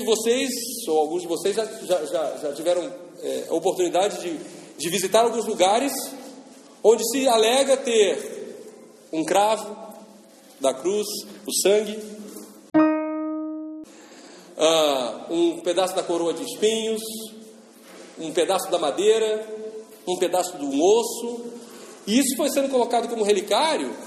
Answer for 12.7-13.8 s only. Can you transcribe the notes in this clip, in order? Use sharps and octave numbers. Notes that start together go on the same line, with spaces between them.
D#4 D#6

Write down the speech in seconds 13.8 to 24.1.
uh, um pedaço da coroa de espinhos, um pedaço da madeira, um pedaço do osso, e isso foi sendo colocado como relicário,